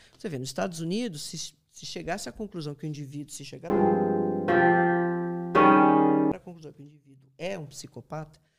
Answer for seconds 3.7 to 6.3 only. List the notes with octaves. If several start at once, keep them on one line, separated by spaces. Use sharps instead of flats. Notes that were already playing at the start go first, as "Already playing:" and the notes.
Already playing: G2 F3 G#3 C4
F3 C4 G4
D#3 G3 C#4 G#4